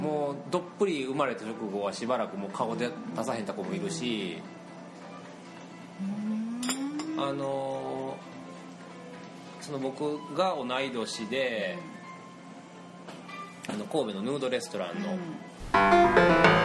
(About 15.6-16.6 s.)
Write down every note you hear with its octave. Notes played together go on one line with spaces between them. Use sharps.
G2
F4
B2
F3
E3
A1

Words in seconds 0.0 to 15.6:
もうどっぷり生まれた直後はしばらくもう顔で出さへんた子もいるし、あのその僕が同い年で、あの神戸のヌードレストランの、